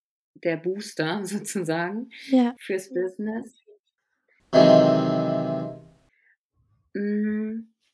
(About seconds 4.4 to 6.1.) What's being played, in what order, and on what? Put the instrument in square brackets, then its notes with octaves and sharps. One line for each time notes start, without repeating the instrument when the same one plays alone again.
[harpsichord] C3 D#3 E3 F#3 G#3 C4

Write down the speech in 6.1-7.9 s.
Mhm.